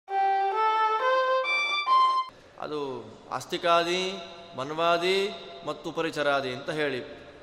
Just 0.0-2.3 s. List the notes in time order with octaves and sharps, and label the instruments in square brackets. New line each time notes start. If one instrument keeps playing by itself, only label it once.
[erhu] G4
A4
C5
D6
C6